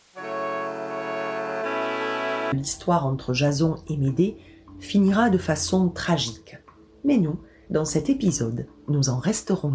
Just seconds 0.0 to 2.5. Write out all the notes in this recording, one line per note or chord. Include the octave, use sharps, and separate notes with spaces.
C#3 F#3 A3 E4 C#5
C#5
B2 A3 C#4 E4
A4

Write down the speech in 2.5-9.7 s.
l'histoire entre Jason et Médée finira de façon tragique. Mais nous, dans cet épisode, nous en resterons